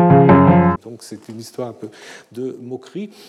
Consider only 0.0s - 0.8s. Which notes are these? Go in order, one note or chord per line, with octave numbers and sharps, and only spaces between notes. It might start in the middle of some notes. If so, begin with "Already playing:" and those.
Already playing: F3 G#4
C#3
F#2
F3